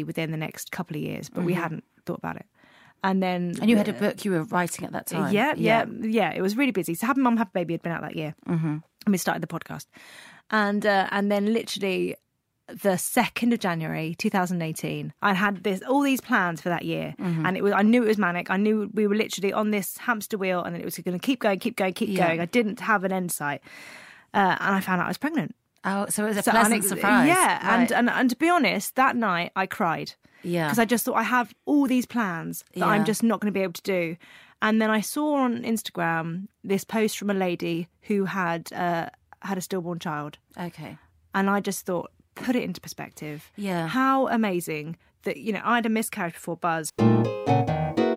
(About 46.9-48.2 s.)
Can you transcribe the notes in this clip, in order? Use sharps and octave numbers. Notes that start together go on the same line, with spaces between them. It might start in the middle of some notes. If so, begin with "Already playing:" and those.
A#2 G3 A3 D#4 F4 A4
G#4 C5
A#2 C#3 A4 F#5 G#5
E2 D#3
A#3 E4 F#4 G#4 B4